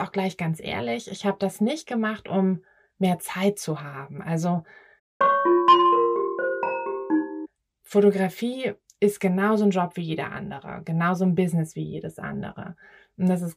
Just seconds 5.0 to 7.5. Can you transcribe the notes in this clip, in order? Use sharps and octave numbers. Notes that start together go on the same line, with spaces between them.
C#5 C#6
F4
F4 C6
A#4
G4
C5
C5 A#5
G4
D#4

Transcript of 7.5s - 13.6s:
Fotografie ist genauso ein Job wie jeder andere, genauso ein Business wie jedes andere. Und das ist